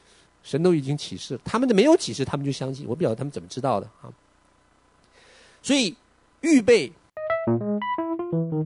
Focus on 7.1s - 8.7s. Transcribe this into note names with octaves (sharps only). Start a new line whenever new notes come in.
D#5
E5
A#2
G#3
B5
E4
F4
E3
D#3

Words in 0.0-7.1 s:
神都已经启示，他们的没有启示，他们就相信。我不晓得他们怎么知道的啊。所以预备